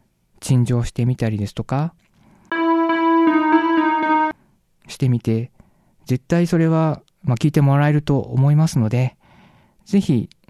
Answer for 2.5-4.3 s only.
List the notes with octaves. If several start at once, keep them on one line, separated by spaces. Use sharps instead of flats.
E4
E4
D#4
E4
D#4
D#4